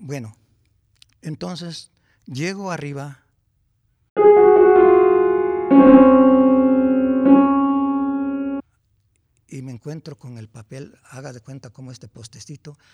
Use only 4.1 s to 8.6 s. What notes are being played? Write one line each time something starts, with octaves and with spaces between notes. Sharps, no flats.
G#4
F#4
F#4
F4
C#4
C4
C#4
C#4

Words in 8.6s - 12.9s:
y me encuentro con el papel, haga de cuenta como este postecito,